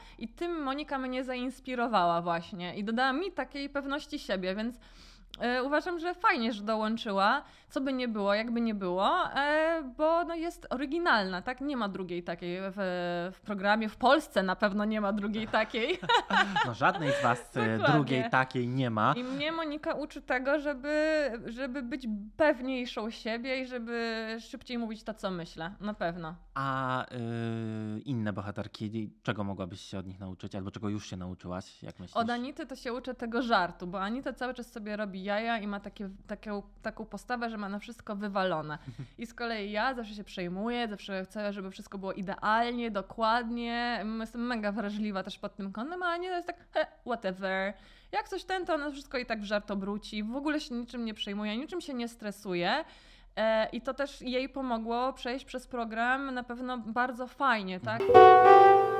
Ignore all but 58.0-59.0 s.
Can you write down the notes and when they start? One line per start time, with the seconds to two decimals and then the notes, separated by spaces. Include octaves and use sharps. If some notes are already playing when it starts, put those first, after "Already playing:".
Already playing: G4
58.09 B4
58.14 F#4 A4
58.46 G4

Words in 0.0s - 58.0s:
i tym Monika mnie zainspirowała właśnie i dodała mi takiej pewności siebie, więc uważam, że fajnie, że dołączyła, co by nie było, jakby nie było, e, bo no jest oryginalna, tak? Nie ma drugiej takiej w, w programie. W Polsce na pewno nie ma drugiej takiej. No żadnej z was e, Dokładnie. drugiej takiej nie ma. I mnie Monika uczy tego, żeby, żeby być pewniejszą siebie i żeby szybciej mówić to, co myślę. Na pewno. A yy, inne bohaterki, czego mogłabyś się od nich nauczyć, albo czego już się nauczyłaś, jak myślisz? Od Anity to się uczę tego żartu, bo Anita cały czas sobie robi jaja i ma takie, takie, taką postawę, że ma na wszystko wywalone. I z kolei ja zawsze się przejmuję, zawsze chcę, żeby wszystko było idealnie, dokładnie. Jestem mega wrażliwa też pod tym kątem, a Ania jest tak, he, whatever. Jak coś ten, to ona wszystko i tak w żart obróci. W ogóle się niczym nie przejmuje, niczym się nie stresuje. I to też jej pomogło przejść przez program na pewno bardzo fajnie, tak?